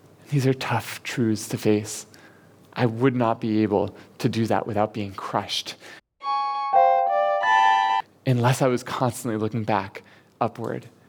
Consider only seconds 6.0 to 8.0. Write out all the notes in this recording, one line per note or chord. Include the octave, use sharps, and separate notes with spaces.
G#5 C#6
C5 F5 G5
D5
G5 A5 B5 A6